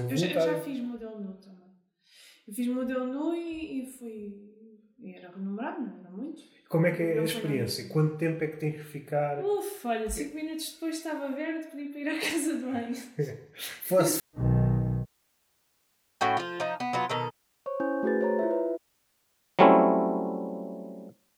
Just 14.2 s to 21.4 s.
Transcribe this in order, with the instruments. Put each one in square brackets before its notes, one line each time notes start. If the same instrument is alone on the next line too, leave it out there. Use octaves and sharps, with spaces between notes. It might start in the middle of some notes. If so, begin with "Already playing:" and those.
[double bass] B1 D#3
[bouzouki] A2 C#4 F#4 G5
F3 F4
F3 D#4
B3
F#3 B3 F4
B2 D#3 A4
[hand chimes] C5 C#5 C#6
C#4 E4 C5 G#5 G6
A3 F#4 G#4 B4 A6
C5 C#5 A#5
E4 F4 E5
B4
[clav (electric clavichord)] F#3 G3 A3 C4 C#4 E4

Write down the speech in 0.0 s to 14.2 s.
um eu já, eu já fiz modelo nu também. Eu fiz modelo nu e, e fui. Era renombrado, não era muito. Como é que é a experiência? Quanto tempo é que tens que ficar? Uf, olha, 5 minutos depois estava verde, pedi para ir à casa de banho. Posso